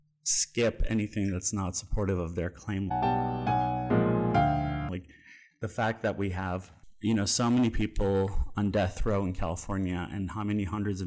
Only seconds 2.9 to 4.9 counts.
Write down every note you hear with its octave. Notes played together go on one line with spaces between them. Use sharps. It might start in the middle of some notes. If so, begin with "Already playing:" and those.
Already playing: B1 F#5 G#5 A5
B2 G3 G5 A5
B1 F#5 G#5
A#2 F3 G#3
D2 F5 G5